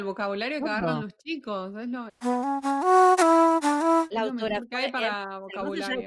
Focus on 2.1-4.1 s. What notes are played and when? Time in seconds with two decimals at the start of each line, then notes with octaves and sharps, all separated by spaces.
2.22 B3
2.43 C#4
2.62 C#4
2.82 F#4
3.18 F#4
3.22 E4
3.62 D4
3.81 E4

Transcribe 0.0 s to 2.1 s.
el vocabulario que agarran los chicos, es lo,